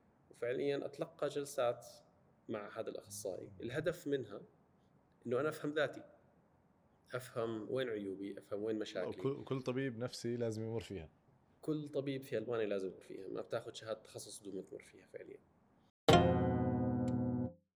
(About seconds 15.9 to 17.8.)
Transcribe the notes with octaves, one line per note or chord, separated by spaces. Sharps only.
F2 G#2 B2 D#3 F4